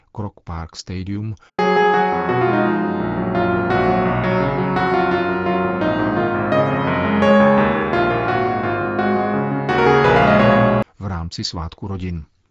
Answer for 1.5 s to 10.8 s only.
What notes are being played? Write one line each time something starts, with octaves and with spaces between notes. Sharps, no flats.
F#3 G#4
F#3 G#4
F#3 F#4
F2
B2 F#4
F4
G#3
D#4
F3
F#2
A#1
F#3
F#2 F4
G#1
A#1 F#4
F#3
B1
F#3
C#3
F#3
F2 F#4
F#3 F4
F#2 F4
F#2
F#3 F4
G#1
A#1 D#4
G#2
D#3 F4
G#1
C#3 D#5
F2
F#2
G#3
G#3 C#5
C#2
D#2
D#2
A#1 F4
A#2 F4
G#1 F#4
G#2
G#1 F4
G#1
G#3 F#4
G#3
C#3
C#3
D#2 F#4
A#4
C#3 G#4
A#1 B4
F5
G#3
D#5
B2 C#5
B2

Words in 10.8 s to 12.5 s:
v rámci svátku rodin.